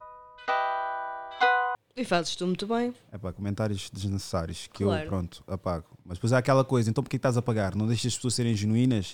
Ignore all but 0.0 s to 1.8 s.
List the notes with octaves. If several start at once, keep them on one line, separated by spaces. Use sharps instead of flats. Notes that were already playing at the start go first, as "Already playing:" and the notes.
Already playing: B4 D#5
E4 G4 B4 D#5
B4 F#5 C6 D#6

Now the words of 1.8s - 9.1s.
E fazes tu muito bem. É pá, comentários desnecessários que Claro. eu, pronto, apago. Mas depois há aquela coisa, então porquê que estás a pagar? Não deixas as pessoas serem genuínas?